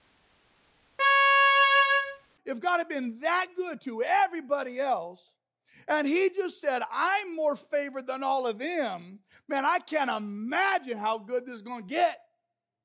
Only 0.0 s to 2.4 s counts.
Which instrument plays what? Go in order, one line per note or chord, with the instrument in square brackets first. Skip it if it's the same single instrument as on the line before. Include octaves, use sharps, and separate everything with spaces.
[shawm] C#5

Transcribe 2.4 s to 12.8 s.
if God had been that good to everybody else, and he just said, I'm more favored than all of them. Man, I can't imagine how good this is going to get.